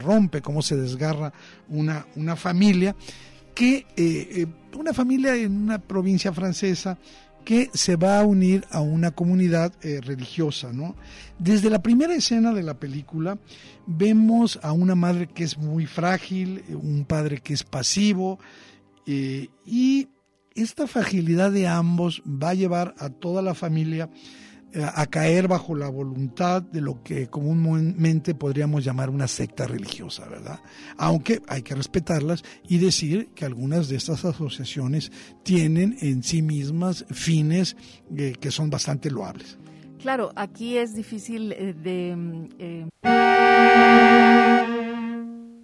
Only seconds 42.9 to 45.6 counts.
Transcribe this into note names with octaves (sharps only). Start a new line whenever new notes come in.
A#3 G4 F#5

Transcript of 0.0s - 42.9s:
rompe, cómo se desgarra una, una familia, que eh, eh, una familia en una provincia francesa que se va a unir a una comunidad eh, religiosa, ¿no? Desde la primera escena de la película vemos a una madre que es muy frágil, un padre que es pasivo eh, y esta fragilidad de ambos va a llevar a toda la familia a caer bajo la voluntad de lo que comúnmente podríamos llamar una secta religiosa, ¿verdad? Aunque hay que respetarlas y decir que algunas de estas asociaciones tienen en sí mismas fines eh, que son bastante loables. Claro, aquí es difícil eh, de